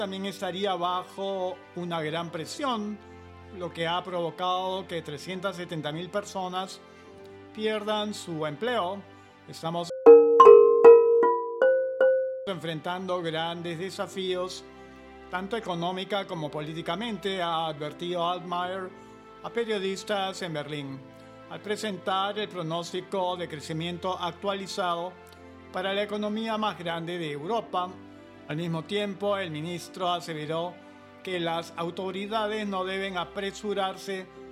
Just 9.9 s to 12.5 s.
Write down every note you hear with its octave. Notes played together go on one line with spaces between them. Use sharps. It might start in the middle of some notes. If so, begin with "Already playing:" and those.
Already playing: C5
D4 A#4 A#5
C6
G#4 A#4 A#5
F4 A#4 A#5
F4
C5
C5